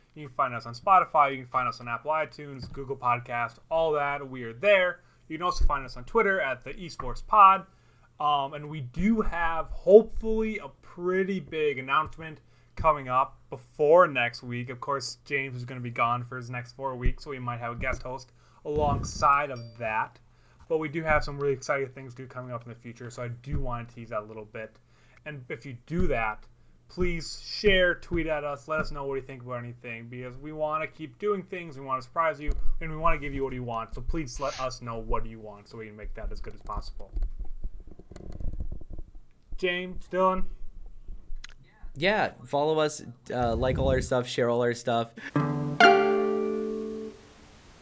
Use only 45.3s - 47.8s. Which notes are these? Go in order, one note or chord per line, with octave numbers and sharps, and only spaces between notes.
E2 D3
A3 D4 G4 F5 F6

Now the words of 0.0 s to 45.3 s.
You can find us on Spotify, you can find us on Apple iTunes, Google Podcast, all that. We are there. You can also find us on Twitter at the Esports Pod. Um, and we do have hopefully a pretty big announcement coming up before next week. Of course, James is going to be gone for his next four weeks, so we might have a guest host alongside of that. But we do have some really exciting things do coming up in the future, so I do want to tease that a little bit. And if you do that, please share, tweet at us, let us know what you think about anything because we want to keep doing things, we want to surprise you, and we want to give you what you want. So please let us know what you want so we can make that as good as possible. James, Dylan. Yeah, follow us, uh, like all our stuff, share all our stuff.